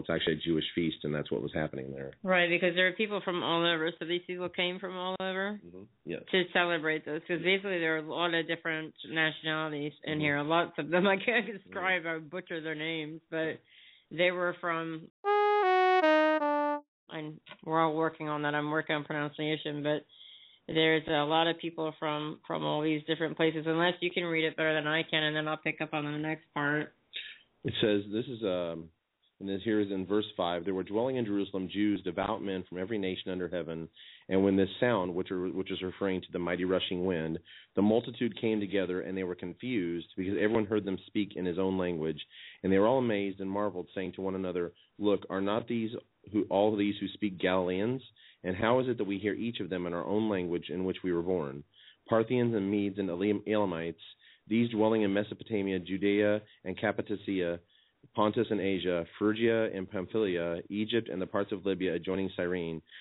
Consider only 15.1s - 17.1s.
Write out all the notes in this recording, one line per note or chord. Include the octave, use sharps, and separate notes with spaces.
G#4
F#4
D#4
D4